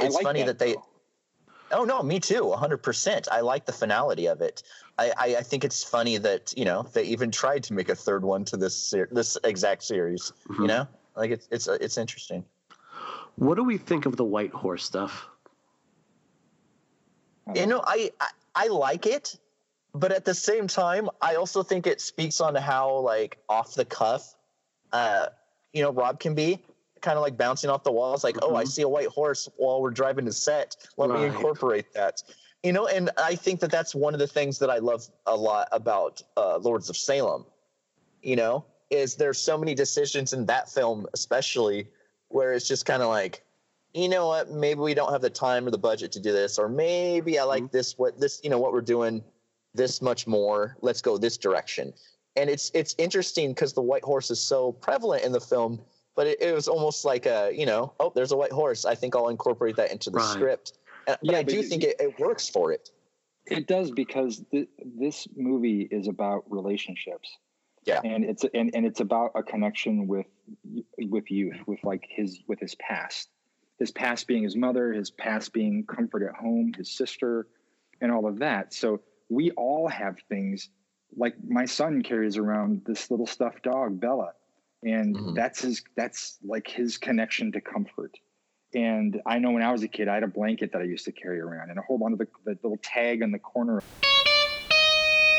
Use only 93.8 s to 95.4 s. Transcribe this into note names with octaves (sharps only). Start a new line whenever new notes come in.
C#5
D5
D#5